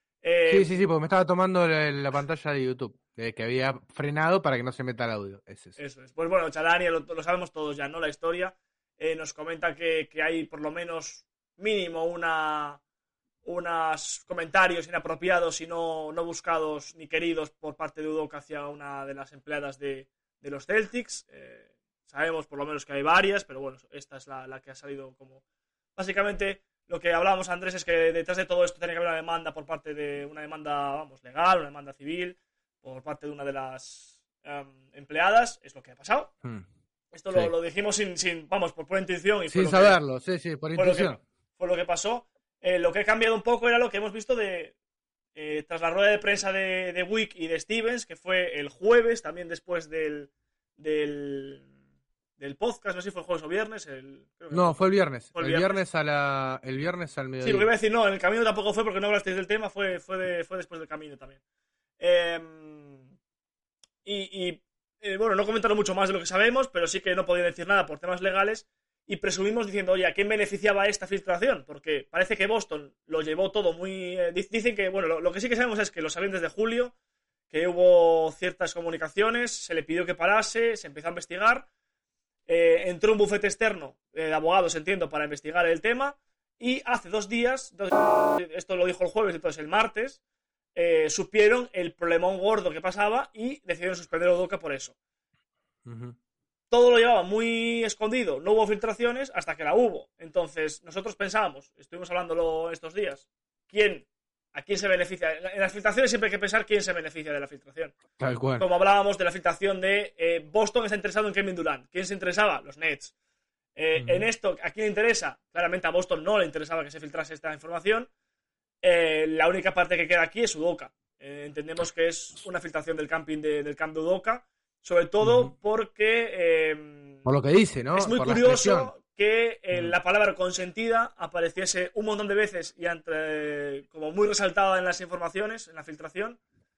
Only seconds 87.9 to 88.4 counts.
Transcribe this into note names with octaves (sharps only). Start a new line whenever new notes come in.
D3 F3 G#3 F#4